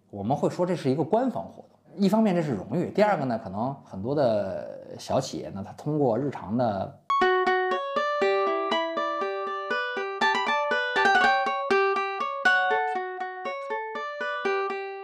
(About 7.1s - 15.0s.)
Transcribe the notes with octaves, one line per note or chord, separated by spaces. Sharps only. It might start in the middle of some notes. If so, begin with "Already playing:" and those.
Already playing: C#6
F#4
F#4
C#5
D5
G4
E4
E4 B5
D5
G4
D5
B4
G4
G4 A5
B5
D5 A5
B4
G4 A5
G5
F#5
C#5 G5
C#5
G4
G4
C#5
C#5 F#5
A4
F#4
F#4
C#5
A4
D5
B4
G4
G4